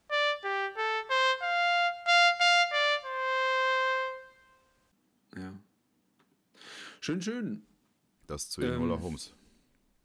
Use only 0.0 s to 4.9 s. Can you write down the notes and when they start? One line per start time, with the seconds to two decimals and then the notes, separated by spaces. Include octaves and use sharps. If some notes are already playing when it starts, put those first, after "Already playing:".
0.11 D5
0.44 G4
0.77 A4
1.10 C5
1.42 F5
2.08 F5
2.40 F5
2.73 D5
3.05 C5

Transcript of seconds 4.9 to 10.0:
Ja. Schön, schön. Das zu Enola ähm, Holmes.